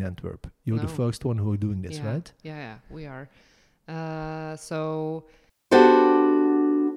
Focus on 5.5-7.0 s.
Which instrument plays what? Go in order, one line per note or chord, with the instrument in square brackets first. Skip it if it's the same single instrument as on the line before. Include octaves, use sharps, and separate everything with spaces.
[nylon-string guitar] B3 D4 F#4 G4 A4 C5